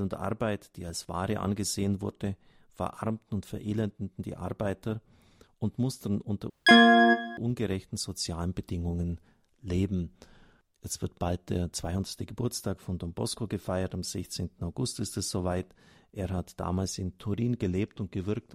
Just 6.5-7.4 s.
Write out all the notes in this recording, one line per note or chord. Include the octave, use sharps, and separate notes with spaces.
A#3 F4 G#6